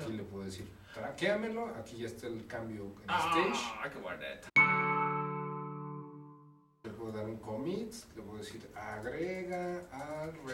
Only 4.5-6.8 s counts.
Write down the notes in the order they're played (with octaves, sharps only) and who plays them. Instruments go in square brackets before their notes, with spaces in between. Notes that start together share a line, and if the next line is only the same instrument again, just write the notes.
[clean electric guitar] D3 F#3 A4 [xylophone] C#7